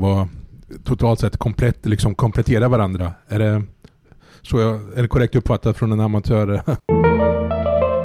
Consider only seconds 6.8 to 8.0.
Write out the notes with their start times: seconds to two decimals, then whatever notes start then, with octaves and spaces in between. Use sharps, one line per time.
6.89 E2 E3 A3 A4
7.04 A#4
7.19 D5
7.51 E5
7.66 D5
7.82 C5